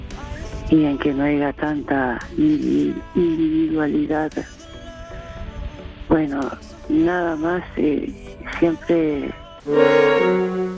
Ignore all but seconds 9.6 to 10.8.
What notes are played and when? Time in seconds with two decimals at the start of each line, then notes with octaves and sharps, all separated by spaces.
9.70 D3 C4 A#4 C#5
10.24 F#3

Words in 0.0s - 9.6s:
y en que no haya tanta indi- individualidad bueno nada más eh, siempre